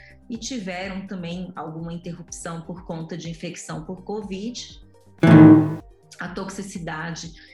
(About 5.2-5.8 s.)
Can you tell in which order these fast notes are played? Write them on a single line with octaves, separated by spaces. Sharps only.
E3 A2 D#3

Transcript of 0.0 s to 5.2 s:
E tiveram também alguma interrupção por conta de infecção por Covid.